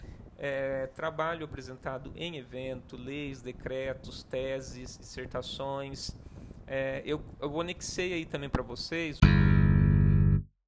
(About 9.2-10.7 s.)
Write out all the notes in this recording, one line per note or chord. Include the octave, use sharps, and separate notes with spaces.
G1 E2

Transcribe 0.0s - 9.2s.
é, trabalho apresentado em evento, leis, decretos, teses, dissertações. É, eu, eu anexei aí também para vocês